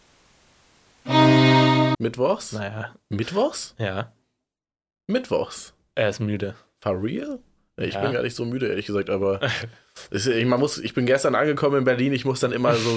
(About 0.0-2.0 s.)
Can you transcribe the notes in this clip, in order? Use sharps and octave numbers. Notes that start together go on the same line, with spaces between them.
C3 D#4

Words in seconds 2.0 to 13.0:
mittwochs. Naja, Mittwochs? ja. Mittwochs. Er ist müde. For real? Ich Ja. bin gar nicht so müde, ehrlich gesagt, aber es, ich, man muss, ich bin gestern angekommen in Berlin, ich muss dann immer so